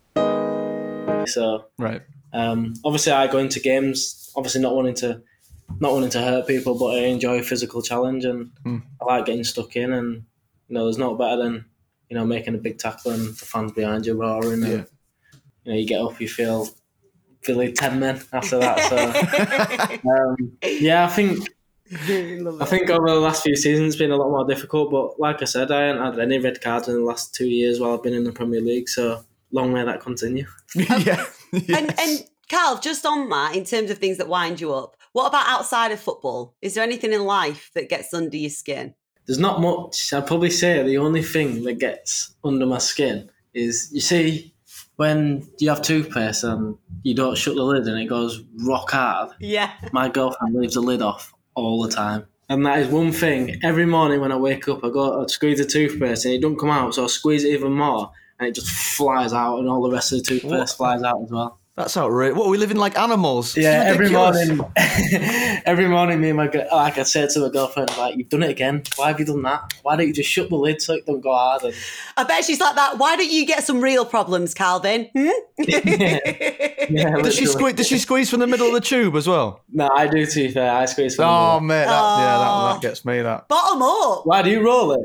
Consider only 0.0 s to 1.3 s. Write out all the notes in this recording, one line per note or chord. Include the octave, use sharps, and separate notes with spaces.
D#3 G#3 B3 D#4 D#5
D#3 G#3 D#4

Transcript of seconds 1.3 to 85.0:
So right. um, obviously, I go into games obviously not wanting to not wanting to hurt people, but I enjoy physical challenge and Hmm. I like getting stuck in. And you know, there's not better than you know making a big tackle and the fans behind you roaring. And, Yeah. You know, you get up, you feel feel ten men after that. So um, yeah, I think I think over the last few seasons it's been a lot more difficult, but like I said, I haven't had any red cards in the last two years while I've been in the Premier League, so long may that continue. yeah. and and Carl, just on that, in terms of things that wind you up, what about outside of football? Is there anything in life that gets under your skin? There's not much, I'd probably say the only thing that gets under my skin is you see when you have toothpaste and you don't shut the lid and it goes rock hard, Yeah. my girlfriend leaves the lid off all the time. And that is one thing. Every morning when I wake up, I go I squeeze the toothpaste and it don't come out, so I squeeze it even more, and it just flies out, and all the rest of the toothpaste What? flies out as well. That's outrageous. What are we living like animals? Yeah, every morning, every morning, me and my girl, like I said to my girlfriend, like you've done it again. Why have you done that? Why don't you just shut the lid so it don't go hard? And I bet she's like that. Why don't you get some real problems, Kalvin? Hmm? yeah, Does she squeeze? Does she squeeze from the middle of the tube as well? No, I do. To be fair, I squeeze. From Oh the mate, that, yeah, Oh. that, that gets me. That. Bottom up. Why do you roll it?